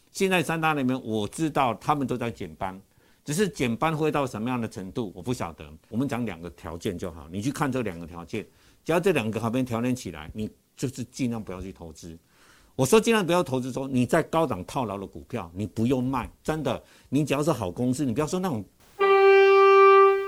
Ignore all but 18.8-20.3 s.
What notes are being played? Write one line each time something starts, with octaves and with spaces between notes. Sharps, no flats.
G4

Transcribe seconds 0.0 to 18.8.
现在三大那边我知道他们都在减班，只是减半会到什么样的程度，我不晓得。我们讲两个条件就好，你去看这两个条件，只要这两个条件条件起来，你就是尽量不要去投资。我说尽量不要投资，说你在高档套牢的股票，你不用卖，真的，你只要是好公司，你不要说那种